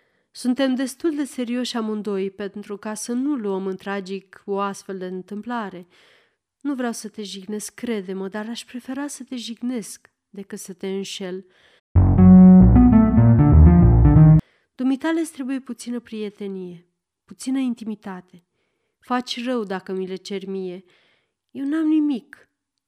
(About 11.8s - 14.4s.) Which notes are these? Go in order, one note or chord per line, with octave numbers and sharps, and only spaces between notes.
F#1
F#3
A#1
B3
A3
A#2
D3
D#2
F3
A#1
D3
D#3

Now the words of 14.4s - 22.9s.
Dumitale îți trebuie puțină prietenie, puțină intimitate. Faci rău dacă mi le cer mie. Eu n-am nimic